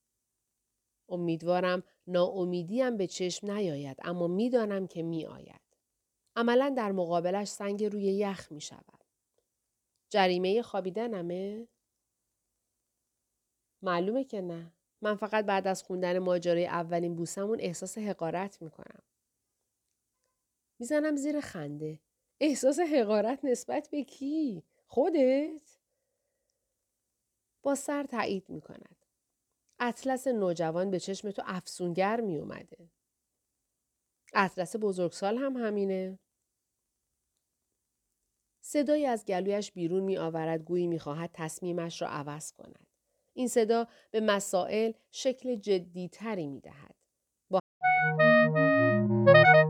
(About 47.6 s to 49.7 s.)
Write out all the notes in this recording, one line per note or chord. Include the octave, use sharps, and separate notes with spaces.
D#3 F#5
D#3
A#3 D#5
D#3
C#4 D#5
A#2
G#3
A#2
D#3 C#5
D#5
D#3 F#5
D#5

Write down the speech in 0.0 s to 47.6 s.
امیدوارم ناامیدیم به چشم نیاید اما می‌دانم که می آید. عملا در مقابلش سنگ روی یخ می شود. جریمه خوابیدنمه؟ معلومه که نه. من فقط بعد از خوندن ماجرای اولین بوسمون احساس حقارت می کنم. می‌زنم زیر خنده. احساس حقارت نسبت به کی؟ خودت؟ با سر تایید می کند. اطلس نوجوان به چشم تو افسونگر می اومده. اطلس بزرگسال هم همینه. صدایی از گلویش بیرون می آورد گویی می خواهد تصمیمش را عوض کند. این صدا به مسائل شکل جدیتری می دهد. با